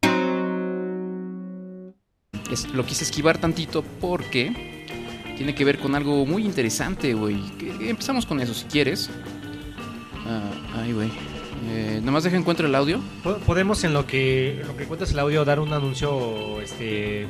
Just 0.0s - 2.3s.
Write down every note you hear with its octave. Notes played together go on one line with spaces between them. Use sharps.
F#3 C4 D#4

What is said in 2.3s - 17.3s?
es- lo quise esquivar tantito porque. Tiene que ver con algo muy interesante, güey. Empezamos con eso si quieres. Ah, ay, güey. Eh, nomás deja encuentro el audio. Po- Podemos en lo que en lo que cuentas el audio dar un anuncio este